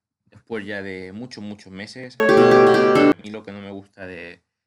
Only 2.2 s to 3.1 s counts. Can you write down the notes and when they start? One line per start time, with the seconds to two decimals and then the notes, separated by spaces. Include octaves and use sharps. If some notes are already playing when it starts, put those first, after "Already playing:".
Already playing: A3 C#5
2.29 G4
2.37 B2
2.51 G4
2.67 B2
2.74 G4
2.95 D4 A4